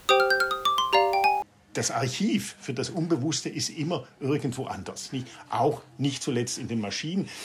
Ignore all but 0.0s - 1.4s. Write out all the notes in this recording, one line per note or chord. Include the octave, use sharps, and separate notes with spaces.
G4 C5 G5 D#6
F6
G6
F6
D#6
D6
C6
G4 D5 F5 A#5
G5
G#5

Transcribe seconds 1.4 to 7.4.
Das Archiv für das Unbewusste ist immer irgendwo anders. Nicht? Auch nicht zuletzt in den Maschinen.